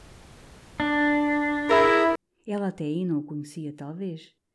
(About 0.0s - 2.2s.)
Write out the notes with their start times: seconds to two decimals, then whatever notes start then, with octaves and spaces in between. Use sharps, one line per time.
0.80 D4
1.70 E4 G#4 A#4